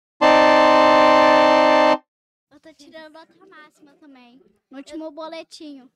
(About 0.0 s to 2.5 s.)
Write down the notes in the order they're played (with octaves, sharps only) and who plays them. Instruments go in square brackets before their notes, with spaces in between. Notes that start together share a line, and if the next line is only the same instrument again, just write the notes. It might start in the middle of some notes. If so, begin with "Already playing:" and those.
[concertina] C4 D#4 D5 A5 C6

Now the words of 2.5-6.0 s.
Eu tô tirando nota máxima também. No último boletinho.